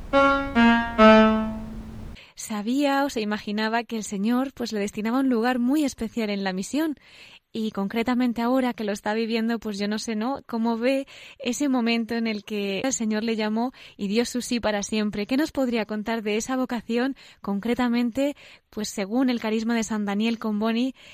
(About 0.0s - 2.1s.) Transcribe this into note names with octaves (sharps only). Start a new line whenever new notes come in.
C#4
A#3
A3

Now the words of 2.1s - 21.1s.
sabía o se imaginaba que el Señor pues le destinaba un lugar muy especial en la misión. Y concretamente ahora que lo está viviendo, pues yo no sé, ¿no? ¿Cómo ve ese momento en el que el Señor le llamó y dio su sí para siempre? ¿Qué nos podría contar de esa vocación concretamente, pues según el carisma de San Daniel Comboni